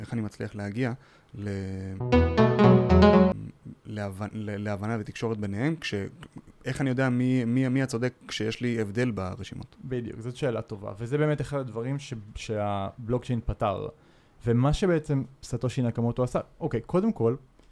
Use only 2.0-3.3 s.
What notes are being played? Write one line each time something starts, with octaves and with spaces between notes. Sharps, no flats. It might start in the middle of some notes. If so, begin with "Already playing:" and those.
Already playing: B2
E2 B3
B2 A3
G#3
B2 F#3
E2 F#3
G#3
F#3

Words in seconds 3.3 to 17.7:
להבנ, להבנה ותקשורת ביניהם, כש, איך אני יודע מי, מי, מי הצודק כשיש לי הבדל ברשימות? בדיוק, זאת שאלה טובה, וזה באמת אחד הדברים ש... שהבלוקצ'יין פתר. ומה שבעצם סטושי נקמוטו עשה, אוקיי, קודם כל,